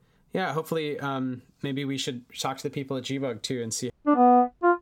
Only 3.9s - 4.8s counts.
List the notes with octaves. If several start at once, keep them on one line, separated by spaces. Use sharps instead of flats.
D4
B3
F4